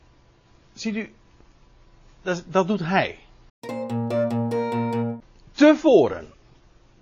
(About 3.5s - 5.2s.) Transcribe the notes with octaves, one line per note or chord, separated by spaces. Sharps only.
A#4
A#2 C5
A#2
A#2 D5
A#2
A#2 A#4
A#2
A#2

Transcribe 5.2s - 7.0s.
Tevoren.